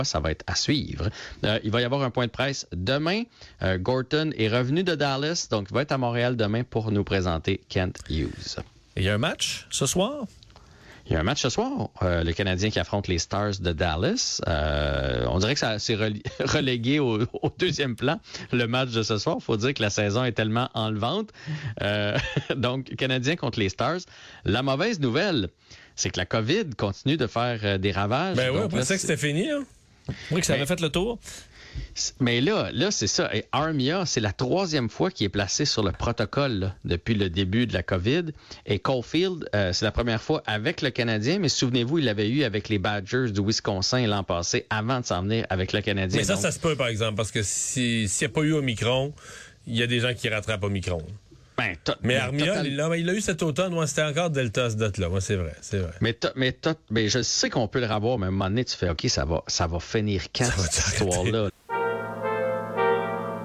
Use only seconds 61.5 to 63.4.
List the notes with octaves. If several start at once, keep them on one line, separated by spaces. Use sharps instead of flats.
A#1 A2 F3 G4 A#4
A4 C5
G4 A#4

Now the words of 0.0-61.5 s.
Ça va être à suivre. Euh, il va y avoir un point de presse demain. Euh, Gorton est revenu de Dallas, donc il va être à Montréal demain pour nous présenter Kent Hughes. Il y a un match ce soir? Il y a un match ce soir, euh, le Canadien qui affronte les Stars de Dallas. Euh, on dirait que ça s'est relégué au, deuxième plan, le match de ce soir. faut dire que la saison est tellement enlevante. Euh, donc, Canadien contre les Stars. La mauvaise nouvelle, c'est que la COVID continue de faire euh, des ravages. Ben oui, on pensait que c'était fini. Hein? Oui, que ça avait fait le tour. Mais là, là c'est ça. Et Armia, c'est la troisième fois qu'il est placé sur le protocole depuis le début de la COVID. Et Caulfield, euh, c'est la première fois avec le Canadien, mais souvenez-vous, il l'avait eu avec les Badgers du Wisconsin l'an passé avant de s'en venir avec le Canadien. Mais ça, ça se peut, par exemple, parce que s'il n'y a pas eu Omicron, il y a des gens qui rattrapent Omicron. Ben, mais Armia, il, a, eu cet automne, moi, c'était encore Delta ce date-là. Moi, c'est vrai, c'est vrai. Mais, mais, mais je sais qu'on peut le revoir, mais à un moment donné, tu fais, OK, ça va, ça va finir quand cette histoire-là?